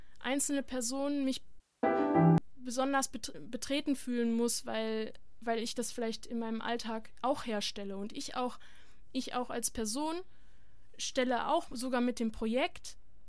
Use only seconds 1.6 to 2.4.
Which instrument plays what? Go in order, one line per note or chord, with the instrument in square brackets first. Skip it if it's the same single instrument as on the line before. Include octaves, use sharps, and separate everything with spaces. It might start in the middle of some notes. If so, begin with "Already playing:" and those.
[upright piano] B3 [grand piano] E4 G4
[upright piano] D4
[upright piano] E3 [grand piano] E4 G4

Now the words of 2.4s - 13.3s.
besonders betreten fühlen muss, weil, weil ich das vielleicht in meinem Alltag auch herstelle. Und ich auch, ich auch als Person stelle auch sogar mit dem Projekt